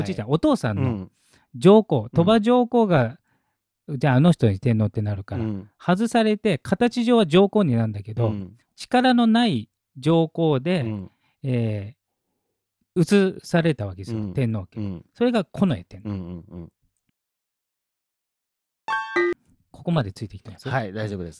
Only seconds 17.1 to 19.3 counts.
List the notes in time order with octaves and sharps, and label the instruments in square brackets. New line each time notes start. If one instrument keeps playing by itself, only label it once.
[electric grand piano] A5 C#6 G6
[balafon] F4 [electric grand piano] A#6 B6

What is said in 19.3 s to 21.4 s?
ここまでついてきてます、はい大丈夫です。